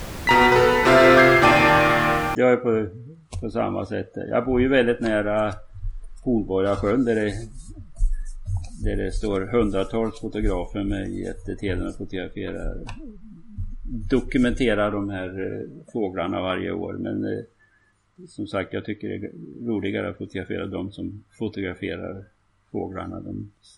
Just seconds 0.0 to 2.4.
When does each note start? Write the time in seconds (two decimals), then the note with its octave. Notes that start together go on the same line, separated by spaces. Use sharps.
0.27 B2 A#5 B6
0.52 A4 B4
0.85 C3 C4 F4 E5 F5
1.17 D6 G6 G#6 C7
1.42 A#2 D#3 D5 G5 A5 D#7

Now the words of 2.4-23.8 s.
det är på, på samma sätt. Jag bor ju väldigt nära Hornborgasjön där det, där det står hundratals fotografer med jättetelen och fotograferar dokumenterar de här eh, fåglarna varje år. Men eh, som sagt, jag tycker det är roligare att fotografera de som fotograferar fåglarna. De,